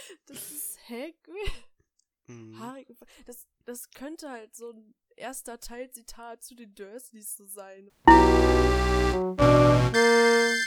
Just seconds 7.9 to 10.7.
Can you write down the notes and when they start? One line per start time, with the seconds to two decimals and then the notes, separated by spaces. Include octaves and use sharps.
8.08 B1 B2 E4 G4
9.12 F#3
9.39 A1 B2 D4
9.94 A#3 G6 A6 C7